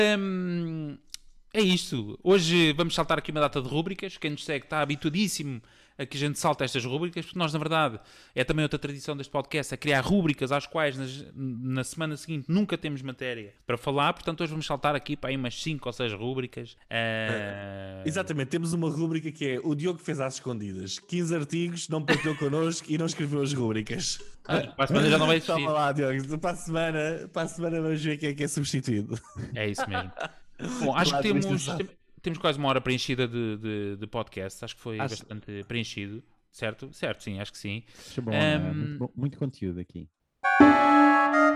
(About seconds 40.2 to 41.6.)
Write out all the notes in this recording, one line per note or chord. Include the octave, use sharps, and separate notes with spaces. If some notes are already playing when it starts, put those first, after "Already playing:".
C#5 F#5 G5
D4 C#5 E5 G#5
D#5 F5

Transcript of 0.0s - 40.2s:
hum, é isto. Hoje vamos saltar aqui uma data de rúbricas. Quem nos segue está habituadíssimo a que a gente salte estas rúbricas, porque nós, na verdade, é também outra tradição deste podcast, a criar rúbricas às quais nas- na semana seguinte nunca temos matéria para falar. Portanto, hoje vamos saltar aqui para aí umas 5 ou 6 rúbricas. Ah, Exatamente, temos uma rúbrica que é o Diogo fez às escondidas 15 artigos, não partilhou connosco e não escreveu as rúbricas. ah, para a semana já não vai existir. Toma lá, Diogo, para a semana, para a semana vamos ver quem é que é substituído. É isso mesmo. Bom, acho que temos, temos quase uma hora preenchida de, de, de podcast. Acho que foi Acho- bastante preenchido. Certo? Certo, sim, acho que sim. Bom, é? Um, muito, bom- muito conteúdo aqui.